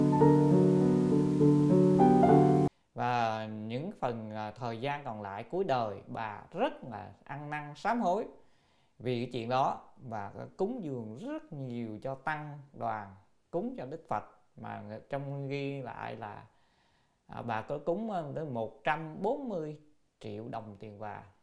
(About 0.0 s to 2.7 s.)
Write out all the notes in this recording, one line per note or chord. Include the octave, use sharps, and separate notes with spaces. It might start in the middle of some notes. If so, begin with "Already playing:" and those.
Already playing: D3 F#3 B3 D#5
A5
D3 A#4 A#5
F#3
B3
D3
D3
F#3
B3 G4 G5
F5
D3 F#4 F#5